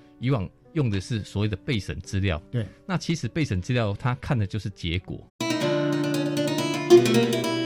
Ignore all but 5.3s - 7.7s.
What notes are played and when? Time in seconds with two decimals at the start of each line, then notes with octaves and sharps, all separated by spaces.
5.40 E4
5.50 D#4
5.60 D3 F3 G#3 D4
5.93 D#4
6.04 D4
6.14 C#4
6.26 C#4
6.37 D4
6.47 D#4
6.58 E4
6.74 F4
6.90 B2 G3 F4
6.97 B3
7.05 A3
7.14 A#3
7.23 B3
7.33 E4
7.44 E4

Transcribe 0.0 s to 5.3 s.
以往用的是所谓的备审资料。对。那其实备审资料它看的就是结果。